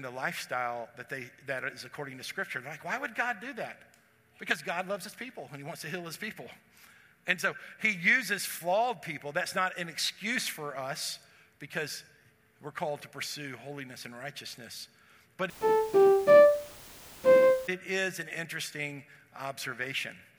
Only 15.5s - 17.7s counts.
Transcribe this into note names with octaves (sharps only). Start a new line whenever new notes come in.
A4
G4
D5
C5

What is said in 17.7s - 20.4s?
it is an interesting observation.